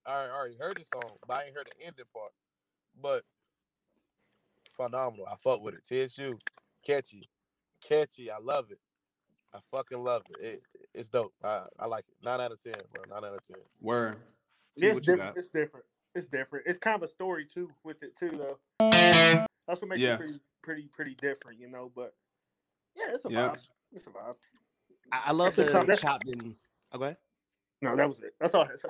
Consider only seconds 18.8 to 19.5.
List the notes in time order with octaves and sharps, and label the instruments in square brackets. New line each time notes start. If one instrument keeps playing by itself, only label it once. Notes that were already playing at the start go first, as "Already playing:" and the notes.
Already playing: [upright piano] A3
[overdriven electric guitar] F3
E3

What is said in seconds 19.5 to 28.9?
That's what makes Yeah. it pretty, pretty, pretty different, you know. But yeah, it's a Yeah. vibe. It's a vibe. I, I love That's just the something- that's- chopped in. Oh, go ahead. No, that was it. That's all. I had to say.